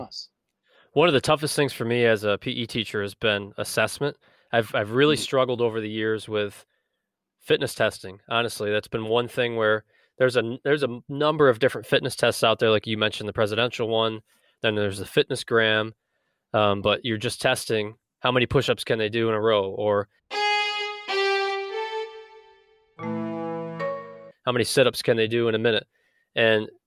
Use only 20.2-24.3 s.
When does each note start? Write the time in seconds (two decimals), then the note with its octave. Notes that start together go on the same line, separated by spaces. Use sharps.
20.32 G#4
21.10 G4
21.72 A4
22.99 A#2 E3 A3
23.80 A#4 C#5 C#6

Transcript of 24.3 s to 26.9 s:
how many sit-ups can they do in a minute, and